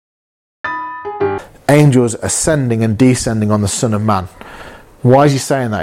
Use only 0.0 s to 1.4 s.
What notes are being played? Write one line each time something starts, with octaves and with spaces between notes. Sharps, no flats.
B5 D#6 A6
G#4
G2 G4 G#4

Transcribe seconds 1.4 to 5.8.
angels ascending and descending on the Son of Man. Why is he saying that?